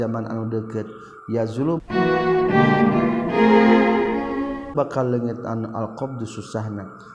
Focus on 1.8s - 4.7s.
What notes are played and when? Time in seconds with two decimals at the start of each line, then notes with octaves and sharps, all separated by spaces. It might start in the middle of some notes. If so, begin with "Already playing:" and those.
1.91 E3 A#3 F#4
2.51 B2 D3 G#3 A#3 G4
2.92 E3 F4
3.31 A3 C4 F4 G#4 A#4
4.11 C#4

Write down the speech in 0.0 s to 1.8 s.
zaman anu deket ya zulu